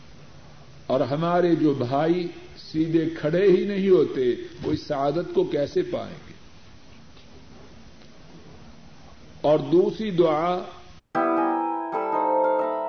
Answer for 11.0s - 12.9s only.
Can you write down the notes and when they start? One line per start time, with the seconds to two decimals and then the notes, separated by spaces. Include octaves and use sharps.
11.15 G3 B3 E4 G4
11.36 G5 G#5 A#5
11.92 G3 A4 B5 E6
12.12 D#4 C5
12.44 F5
12.59 E5 A#5 B5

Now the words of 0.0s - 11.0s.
اور ہمارے جو بھائی سیدھے کھڑے ہی نہیں ہوتے، وہ اس سعادت کو کیسے پائیں گے؟ اور دوسری دعا،